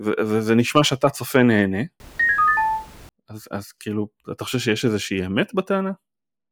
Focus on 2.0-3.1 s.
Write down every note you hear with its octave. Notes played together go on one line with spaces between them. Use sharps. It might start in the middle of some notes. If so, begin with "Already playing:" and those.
A#6
G#6
D#6
A6
A5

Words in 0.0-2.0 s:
זה נשמע שאתה צופה נהנה,